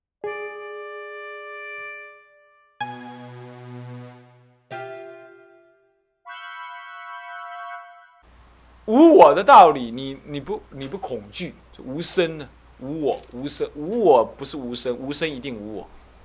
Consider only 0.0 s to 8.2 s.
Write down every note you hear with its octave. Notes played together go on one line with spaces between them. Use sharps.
G#4 D5
B2 G#5
F4 G4 E5
F5 B5 C#6 E6 F#6 G6